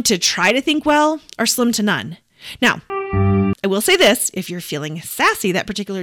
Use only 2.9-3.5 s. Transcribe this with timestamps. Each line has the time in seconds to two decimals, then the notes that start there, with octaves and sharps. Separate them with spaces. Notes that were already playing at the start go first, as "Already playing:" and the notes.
Already playing: G4
3.13 G2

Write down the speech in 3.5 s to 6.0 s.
I will say this if you're feeling sassy that particular